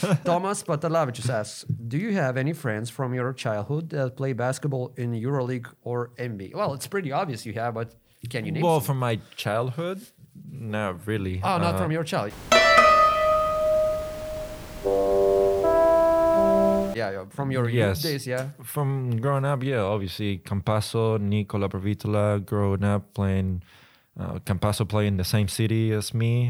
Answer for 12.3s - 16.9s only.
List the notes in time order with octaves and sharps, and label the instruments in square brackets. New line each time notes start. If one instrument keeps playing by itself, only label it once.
[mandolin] D5 E5
D#5
[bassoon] G2 [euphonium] G4
[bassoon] E4
[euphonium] G3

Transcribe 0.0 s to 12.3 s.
Thomas Patalavicius asks, do you have any friends from your childhood that play basketball in EuroLeague or NBA? Well, it's pretty obvious you have, but can you name Well, some? from my childhood, No, really. Oh, not Uh, from your child.